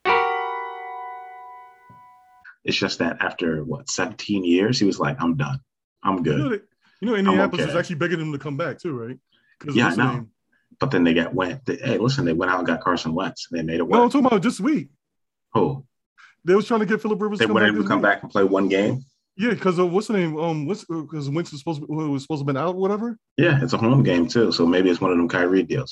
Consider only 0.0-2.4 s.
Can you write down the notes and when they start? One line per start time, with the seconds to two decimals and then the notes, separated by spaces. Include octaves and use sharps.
0.05 F#4 G4 A#4 F#5 B5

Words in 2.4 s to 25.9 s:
It's just that after what 17 years, he was like, "I'm done. I'm good." You good." know, that- you know Indianapolis is actually begging him to come back too, right? Yeah, I know. But then they got went. They, hey, listen, they went out and got Carson Wentz, they made it Work. No, I'm talking about this week. Who? They was trying to get Philip Rivers They went back. to come week. back and play one game. Yeah, because of what's the name? Um, what's because Wentz was supposed to be, was supposed to have been out, whatever. Yeah, it's a home game too, so maybe it's one of them Kyrie deals.